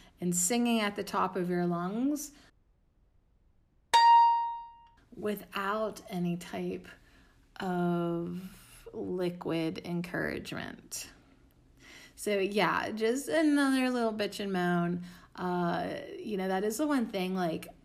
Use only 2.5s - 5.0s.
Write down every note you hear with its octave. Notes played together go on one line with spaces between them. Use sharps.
A#5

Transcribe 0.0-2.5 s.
and singing at the top of your lungs